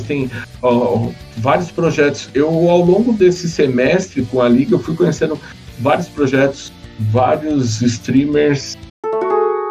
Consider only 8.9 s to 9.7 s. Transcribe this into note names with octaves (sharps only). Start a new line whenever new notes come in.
A4
A3
F#4
G#4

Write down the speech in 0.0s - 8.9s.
tem ó, vários projetos. Eu, ao longo desse semestre com a Liga, eu fui conhecendo vários projetos vários streamers